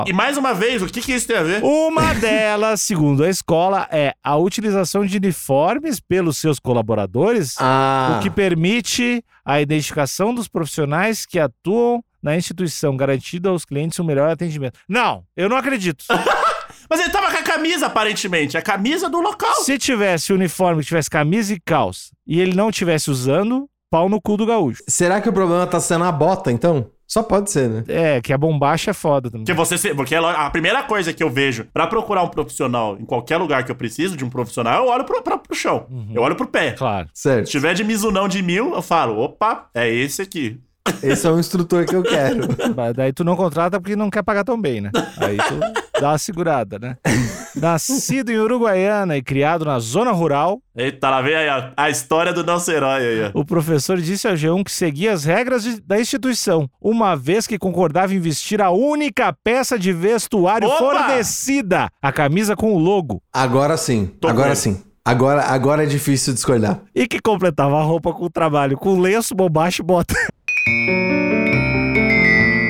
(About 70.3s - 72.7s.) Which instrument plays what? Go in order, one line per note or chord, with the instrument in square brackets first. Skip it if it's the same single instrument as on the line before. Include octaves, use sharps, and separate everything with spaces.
[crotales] D#7
D7
[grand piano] A#2 [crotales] C#7
[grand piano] F#3
D4
A3
[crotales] C#7
[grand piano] C2 [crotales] D7
[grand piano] C3
[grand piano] A3 [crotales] C#7
[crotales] C7
[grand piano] F3
[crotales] B6
[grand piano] A#2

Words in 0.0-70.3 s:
E mais uma vez, o que, que isso tem a ver? Uma delas, segundo a escola, é a utilização de uniformes pelos seus colaboradores, Ah, o que permite a identificação dos profissionais que atuam na instituição, garantindo aos clientes um melhor atendimento. Não, eu não acredito. Mas ele tava com a camisa, aparentemente. A camisa do local. Se tivesse uniforme, tivesse camisa e calça, e ele não tivesse usando, pau no cu do gaúcho. será que o problema tá sendo a bota, então? Só pode ser, né? É, que a bombacha é foda também. Porque você se- porque a primeira coisa que eu vejo pra procurar um profissional em qualquer lugar que eu preciso de um profissional, eu olho pro, pra- pro chão. Eu olho pro pé. Claro. Se Certo. tiver de Mizunão de mil, eu falo, opa, é esse aqui. Esse é o instrutor que eu quero. Mas Daí tu não contrata porque não quer pagar tão bem, né? Aí tu dá uma segurada, né? Nascido em Uruguaiana e criado na zona rural, Eita, lá vem aí ó, a história do nosso herói aí, ó. o professor disse ao G1 que seguia as regras de- da instituição, uma vez que concordava em vestir a única peça de vestuário Opa! fornecida, a camisa com o logo, Agora sim. Tô agora ele. sim. Agora, agora é difícil discordar. e que completava a roupa com o trabalho, com lenço, bombacha e bota.